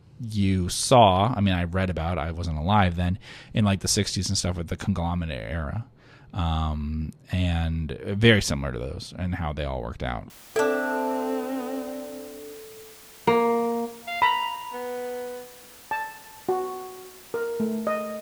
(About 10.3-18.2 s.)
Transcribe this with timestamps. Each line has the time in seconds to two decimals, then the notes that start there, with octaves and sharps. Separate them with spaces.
10.56 C4 D4 A4 E5
13.27 A#3
14.07 F5
14.22 A#5 B5
14.73 B3
15.91 A5
16.49 F#4
17.34 A#4
17.60 A3
17.87 D#5